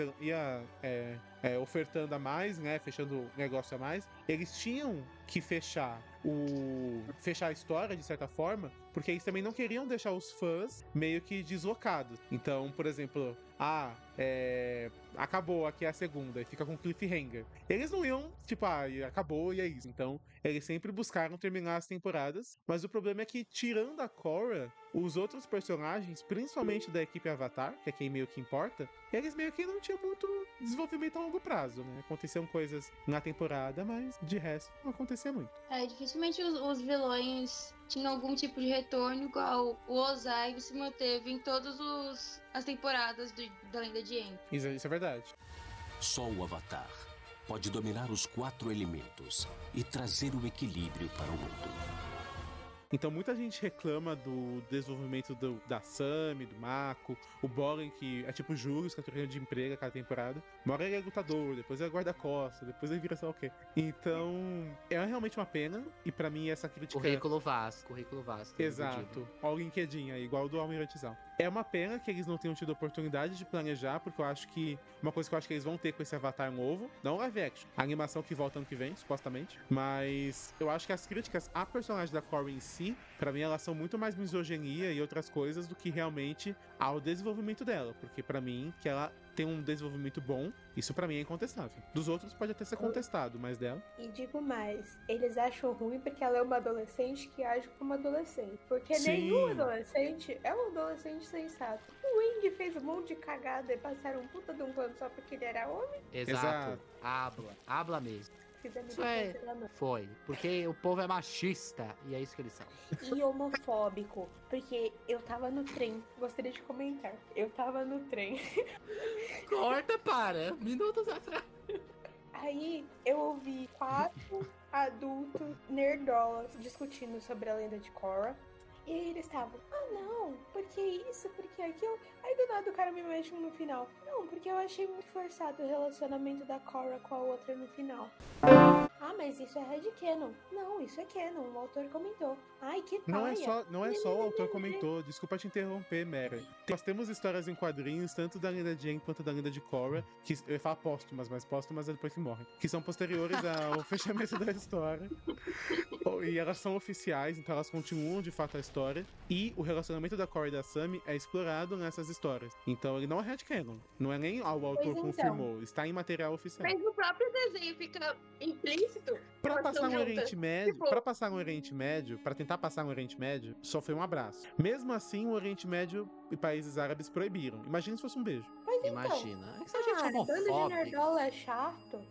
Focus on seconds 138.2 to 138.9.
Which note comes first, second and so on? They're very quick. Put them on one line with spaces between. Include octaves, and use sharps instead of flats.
D3 C4 D4 F3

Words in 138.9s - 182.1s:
Ah, mas isso é headcanon. Não, isso é canon, o autor comentou. Ai, que paia. Não é só, não é só o autor comentou, desculpa te interromper, Mera. Nós temos histórias em quadrinhos, tanto da lenda de Aang quanto da lenda de Korra, que eu ia falar póstumas, mas póstumas é depois que morrem, que são posteriores ao fechamento da história. E elas são oficiais, então elas continuam de fato a história. E o relacionamento da Korra e da Sami é explorado nessas histórias. Então ele não é headcanon. Não é nem ah, o autor então. confirmou, está em material oficial. Mas no próprio desenho fica implícito. Pra passar no. Oriente Médio, Tipo- para passar no Oriente Médio, pra tentar passar no Oriente Médio, só foi um abraço. Mesmo assim, o Oriente Médio e países árabes proibiram. Imagina se fosse um beijo. Mas então, Imagina. Essa gente ah, é bando de homofóbica. nerdola é chato.